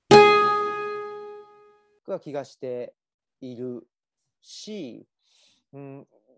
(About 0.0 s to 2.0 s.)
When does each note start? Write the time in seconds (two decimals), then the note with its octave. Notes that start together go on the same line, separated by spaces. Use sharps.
0.11 G#4 G#5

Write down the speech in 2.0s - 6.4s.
が気がしているし、うん、